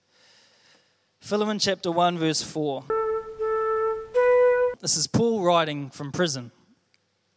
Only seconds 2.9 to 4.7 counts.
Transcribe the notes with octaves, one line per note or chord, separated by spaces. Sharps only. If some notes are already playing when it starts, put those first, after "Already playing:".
Already playing: A4
A4
B4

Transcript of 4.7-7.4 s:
This is Paul writing from prison.